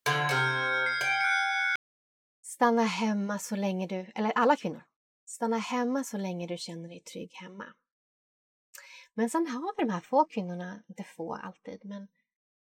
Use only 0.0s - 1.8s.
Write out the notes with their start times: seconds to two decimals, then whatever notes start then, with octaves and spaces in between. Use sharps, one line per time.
0.06 D3 F3 G#6
0.29 C3 C5 F6 G6 C#7
0.86 C7
1.01 G5
1.21 F#6 C#7